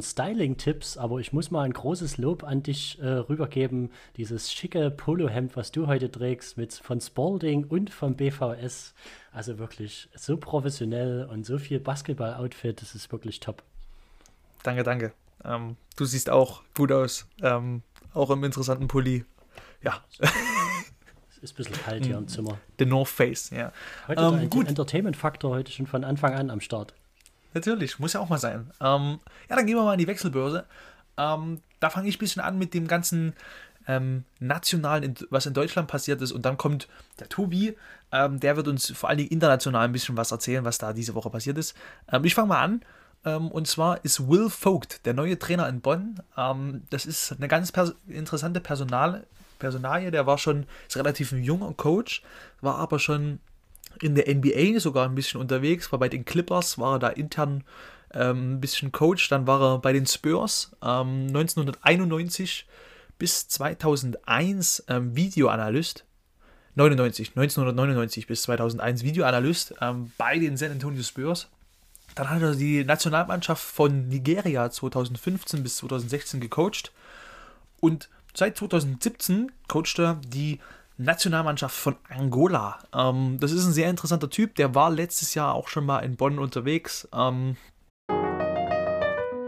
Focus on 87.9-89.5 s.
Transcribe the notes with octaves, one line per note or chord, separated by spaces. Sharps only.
F2 D#3 F#3 G#4
F#4
D#5
F5
F5
D#5
D#5
D5
B4
B3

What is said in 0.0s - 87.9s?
Styling-Tipps, aber ich muss mal ein großes Lob an dich äh, rübergeben. Dieses schicke Polohemd, was du heute trägst, mit von Spalding und vom BVS. Also wirklich so professionell und so viel Basketball-Outfit, das ist wirklich top. Danke, danke. Ähm, du siehst auch gut aus. Ähm, auch im interessanten Pulli. Ja. ist ein bisschen kalt hier im Zimmer. The North Face, ja. Heute ähm, ist der Entertainment-Faktor heute schon von Anfang an am Start. Natürlich, muss ja auch mal sein. Ähm, ja, dann gehen wir mal in die Wechselbörse. Ähm, da fange ich ein bisschen an mit dem ganzen ähm, nationalen, was in Deutschland passiert ist. Und dann kommt der Tobi, ähm, der wird uns vor allen Dingen international ein bisschen was erzählen, was da diese Woche passiert ist. Ähm, ich fange mal an. Ähm, und zwar ist Will Vogt, der neue Trainer in Bonn. das ist eine ganz pers interessante Personal Personalie. Der war schon, ist relativ ein junger Coach, war aber schon in der NBA sogar ein bisschen unterwegs, war bei den Clippers, war er da intern ähm, ein bisschen Coach, dann war er bei den Spurs ähm, 1991 bis 2001 ähm, Videoanalyst. 99, 1999 bis 2001 Videoanalyst ähm, bei den San Antonio Spurs. Dann hat er die Nationalmannschaft von Nigeria 2015 bis 2016 gecoacht und seit 2017 coacht er die Nationalmannschaft von Angola. Ähm, das ist ein sehr interessanter Typ. Der war letztes Jahr auch schon mal in Bonn unterwegs, ähm,